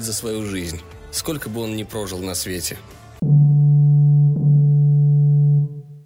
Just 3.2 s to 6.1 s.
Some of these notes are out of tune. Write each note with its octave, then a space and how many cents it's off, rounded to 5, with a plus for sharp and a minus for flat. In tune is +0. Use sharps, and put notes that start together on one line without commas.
D3 -15
D3 -20